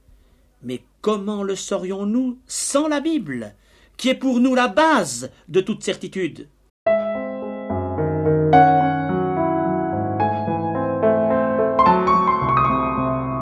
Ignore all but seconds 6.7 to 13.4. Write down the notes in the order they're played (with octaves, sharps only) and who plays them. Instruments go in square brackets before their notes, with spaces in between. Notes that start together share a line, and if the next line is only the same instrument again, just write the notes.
[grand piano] G#3 E5
C4
G#3
F#2
D#3
D#3
C#4 F#5
C#4
F#3
E4
F#3
G#2
A3 G#5
E3
C4
A3
C4
A3
C6
F#3 A5
C#6
F#3
C6
C2
C#6
D#6
C#6
C3
C3